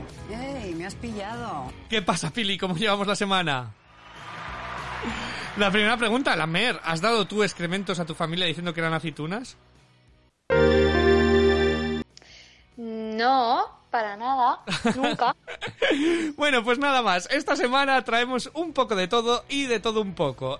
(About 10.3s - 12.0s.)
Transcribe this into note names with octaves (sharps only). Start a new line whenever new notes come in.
D#2 G4 A#4 C5 A6
F4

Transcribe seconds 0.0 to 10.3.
¡Ey, me has pillado! ¿Qué pasa, Pili? ¿Cómo llevamos la semana? La primera pregunta, la Mer, ¿has dado tú excrementos a tu familia diciendo que eran aceitunas?